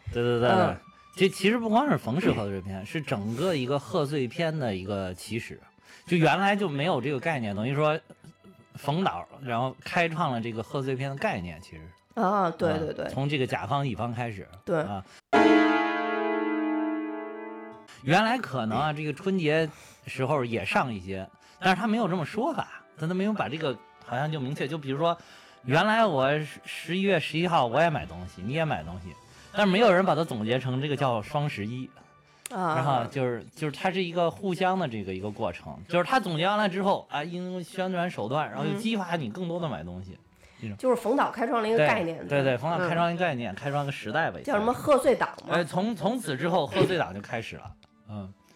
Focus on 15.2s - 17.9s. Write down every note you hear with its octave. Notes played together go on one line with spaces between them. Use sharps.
A3 D#4 E4 G#4 F5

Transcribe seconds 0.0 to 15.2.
对对对这其实不光是冯氏贺岁片，是整个一个贺岁片的一个起始。就原来就没有这个概念，等于说冯导然后开创了这个贺岁片的概念，其实啊，对啊对对从这个甲方乙方开始，对啊，